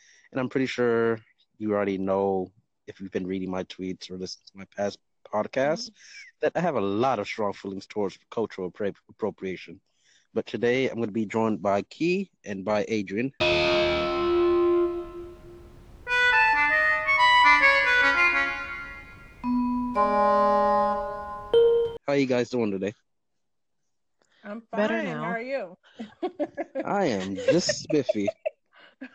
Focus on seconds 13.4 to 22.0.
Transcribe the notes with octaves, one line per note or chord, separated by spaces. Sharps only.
F4 D#5
B4
A5
D4
D#5
C#6
B5
D4
C#5
B4
C#4
F4
C#4
B3
G#3 D5
A#4